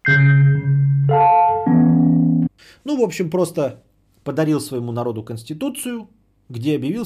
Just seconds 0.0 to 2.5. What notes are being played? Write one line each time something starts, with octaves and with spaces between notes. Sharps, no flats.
C#3 G6 C7
C#3
A4 F5 A5
E3 B3 C#4